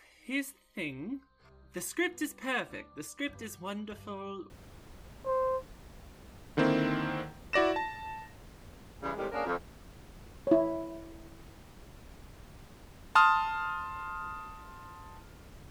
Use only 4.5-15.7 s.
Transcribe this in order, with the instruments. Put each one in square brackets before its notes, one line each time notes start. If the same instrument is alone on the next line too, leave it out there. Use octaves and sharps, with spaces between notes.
[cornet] C5
[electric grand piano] D3 D#3 A#3 C4 E4
E4 F#4 D5 A#6 E7
A5
[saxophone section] C#3 E3 G3 G#3
A2 C3 D#3 G3 G#3
A#3 C#4 D4 G#4 A#4
F2
[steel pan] E4 C#5
[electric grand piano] A5 C6 D#6 F6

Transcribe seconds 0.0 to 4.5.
here's the thing. The script is perfect. The script is wonderful.